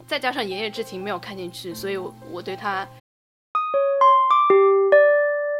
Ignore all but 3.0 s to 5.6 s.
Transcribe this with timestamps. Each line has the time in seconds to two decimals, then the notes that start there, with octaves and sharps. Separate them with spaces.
3.55 D#6
3.74 C#5
4.01 C6
4.31 D6
4.50 G4
4.92 D5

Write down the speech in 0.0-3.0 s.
再加上《言叶之情》没有看进去，所以我我对他。